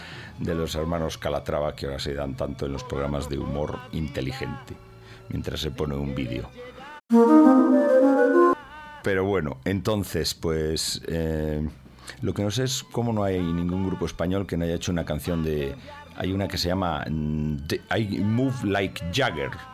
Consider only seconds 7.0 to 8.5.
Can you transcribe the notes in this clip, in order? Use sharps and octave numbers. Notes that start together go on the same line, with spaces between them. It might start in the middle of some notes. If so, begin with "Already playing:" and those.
A#3
D#4
C4
E4
D5
C5
C#4
B4
F4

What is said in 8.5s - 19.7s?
Pero bueno entonces pues eh, lo que no sé es cómo no hay ningún grupo español que no haya hecho una canción de hay una que se llama mm, I Move Like Jagger